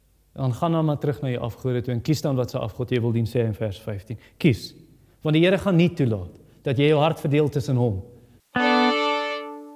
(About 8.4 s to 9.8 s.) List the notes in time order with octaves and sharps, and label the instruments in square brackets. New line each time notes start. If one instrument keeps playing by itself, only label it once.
[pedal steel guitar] B3 [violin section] D4 A4 D5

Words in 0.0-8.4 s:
Dan gaan dan maar terug na jou afgode toe en kies dan wat se afgod jy wil dien sê in vers 15. Kies. Want die Here gaan nie toelaat dat jy jou hart verdeel tussen hom en